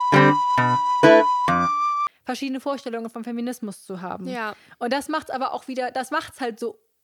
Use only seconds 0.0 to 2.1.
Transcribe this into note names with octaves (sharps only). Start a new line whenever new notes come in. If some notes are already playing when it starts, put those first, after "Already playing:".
Already playing: B5
D3 G3 C4
B2
A3 E4 B4
F2 D6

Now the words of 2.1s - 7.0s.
verschiedene Vorstellungen vom Feminismus zu haben. Ja. Und das macht es aber auch wieder, das macht es halt so